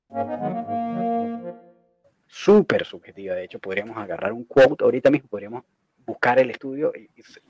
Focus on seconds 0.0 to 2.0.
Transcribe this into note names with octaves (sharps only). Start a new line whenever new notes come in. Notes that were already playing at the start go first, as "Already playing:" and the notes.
G#2 A#3 C#4
B3 D#4
D#3 F#3 G#3 B3
A#3
G#2 A#3
D#3 F#3
G#2
F3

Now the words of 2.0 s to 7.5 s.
súper subjetiva. De hecho, podríamos agarrar un quote ahorita mismo, podríamos buscar el estudio y,